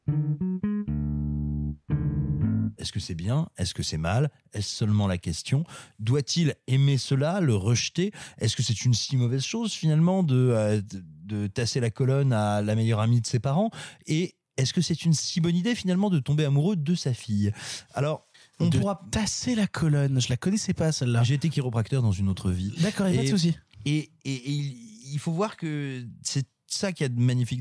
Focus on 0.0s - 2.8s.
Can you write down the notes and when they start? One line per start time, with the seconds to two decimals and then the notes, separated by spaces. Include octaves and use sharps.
0.08 D3 D#3
0.41 F#3
0.63 G#3
0.88 D2
1.90 E1 C#2 D3 D#3
2.41 A1 G#2 A3 C4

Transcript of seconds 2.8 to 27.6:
Est-ce que c'est bien Est-ce que c'est mal Est-ce seulement la question Doit-il aimer cela, le rejeter Est-ce que c'est une si mauvaise chose finalement de, euh, de, de tasser la colonne à la meilleure amie de ses parents Et est-ce que c'est une si bonne idée finalement de tomber amoureux de sa fille? Alors, on de pourra tasser la colonne. Je la connaissais pas celle-là. j'ai été chiropracteur dans une autre vie. D'accord, il y a pas de souci. Et, et, et il, il faut voir que c'est ça qu'il y a de magnifique